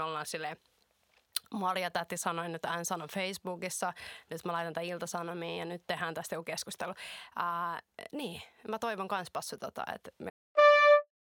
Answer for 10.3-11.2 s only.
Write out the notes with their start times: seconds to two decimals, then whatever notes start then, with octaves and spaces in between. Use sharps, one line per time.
10.57 D5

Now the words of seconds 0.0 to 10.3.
ollaan silleen, Maria Täti sanoi nyt hän sanoi Facebookissa, nyt mä laitan tämän iltasanomiin ja nyt tehdään tästä joku keskustelu. Ää, niin, mä toivon kans passu tota, että me